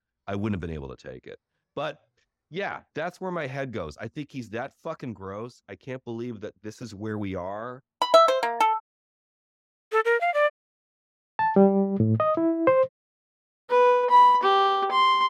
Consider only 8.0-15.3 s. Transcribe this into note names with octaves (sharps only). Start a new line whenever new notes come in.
B5
E5
C5
A#3
A4
A4
A#4
F5
D5
A5
G3
A2
D#5
E4
C5
B4
B5
G4
C6